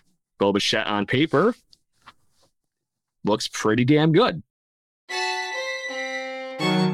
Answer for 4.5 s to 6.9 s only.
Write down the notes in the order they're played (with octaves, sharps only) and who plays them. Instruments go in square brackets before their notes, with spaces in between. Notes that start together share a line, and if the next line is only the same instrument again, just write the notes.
[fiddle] F#4 A5 [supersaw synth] B6
[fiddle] C5
C4
[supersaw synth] D#3 F#3 [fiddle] A5 C#6